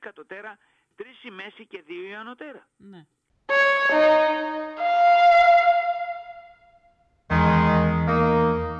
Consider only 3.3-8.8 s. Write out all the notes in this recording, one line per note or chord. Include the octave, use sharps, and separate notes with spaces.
C#5
D#4
F5
E2 D#3 G#3
A#3 D#4